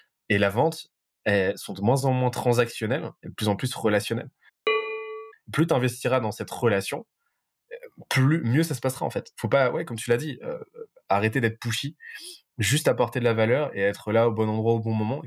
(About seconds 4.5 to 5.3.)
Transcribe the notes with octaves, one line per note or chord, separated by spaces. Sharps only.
A4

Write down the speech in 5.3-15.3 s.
Plus tu investiras dans cette relation, plus mieux ça se passera en fait. Faut pas, ouais, comme tu l'as dit, euh, arrêter d'être pushy, juste apporter de la valeur et être là au bon endroit au bon moment et